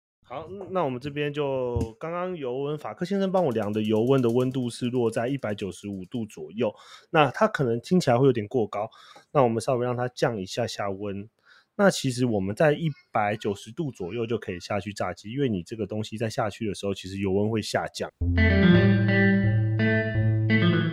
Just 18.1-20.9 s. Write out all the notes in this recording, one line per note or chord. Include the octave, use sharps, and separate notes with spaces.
F2
A3
G3
F3
A2 G3
G3
A2
A3
A2
A3
F3
E3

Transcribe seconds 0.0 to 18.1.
好，那我们这边就刚刚油温，法克先生帮我量的油温的温度是落在一百九十五度左右。那它可能听起来会有点过高，那我们稍微让它降一下下温。那其实我们在一百九十度左右就可以下去炸鸡，因为你这个东西在下去的时候，其实油温会下降。